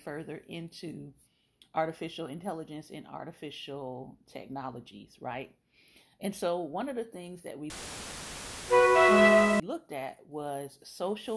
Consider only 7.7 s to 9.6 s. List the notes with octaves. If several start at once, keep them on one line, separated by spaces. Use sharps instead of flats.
F#4 B4
F#4 E5
G#3